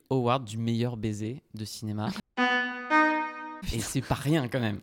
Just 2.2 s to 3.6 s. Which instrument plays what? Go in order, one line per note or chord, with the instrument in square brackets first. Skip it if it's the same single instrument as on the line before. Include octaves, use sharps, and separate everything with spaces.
[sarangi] B3
D#4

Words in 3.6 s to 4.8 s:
et c'est pas rien quand même.